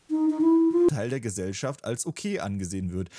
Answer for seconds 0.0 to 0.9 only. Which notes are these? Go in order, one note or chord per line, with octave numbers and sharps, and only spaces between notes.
D#4
D#4
E4
F4